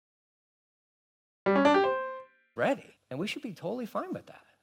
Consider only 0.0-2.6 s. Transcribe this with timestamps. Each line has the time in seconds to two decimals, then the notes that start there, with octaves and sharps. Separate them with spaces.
1.46 G3
1.56 C#4
1.65 D4
1.74 G4
1.84 C5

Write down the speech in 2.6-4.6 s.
ready. And we should be totally fine with that.